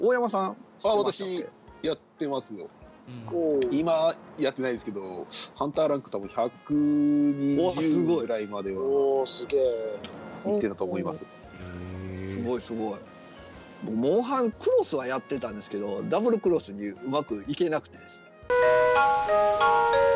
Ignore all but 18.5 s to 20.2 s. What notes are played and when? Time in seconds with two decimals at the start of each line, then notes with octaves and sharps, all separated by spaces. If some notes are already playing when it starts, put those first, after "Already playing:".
Already playing: B4
18.62 D#5
18.95 G#5 C#6 F6
19.28 G#4 D#5
19.60 A#4 G#5 C#6 F6
19.93 C#5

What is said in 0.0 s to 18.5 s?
大山さんあしてましたっけ？やってますよ。おー今やってないですけど、ハンターランク多分おすごい120ぐらいまではおー、すげえ。いってたと思います。すごいすごい。僕モンハンクロスはやってたんですけど、ダブルクロスにうまくいけなくてですね。